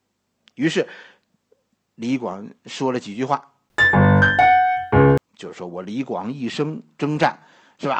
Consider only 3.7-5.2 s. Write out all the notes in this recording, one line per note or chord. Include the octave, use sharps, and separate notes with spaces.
A6
G1
G6
F#5
C#2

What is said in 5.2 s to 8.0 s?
就是说我李广一生征战，是吧？